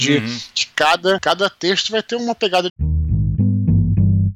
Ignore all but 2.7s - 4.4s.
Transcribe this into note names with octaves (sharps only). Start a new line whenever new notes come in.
E1 D#2 D#3
A#1 G#2 D#3
G#2 G3 B3
G#1 G2 E3 A#3
G1 G2 E3 G3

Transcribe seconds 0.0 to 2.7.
de uhum. que cada, cada texto vai ter uma pegada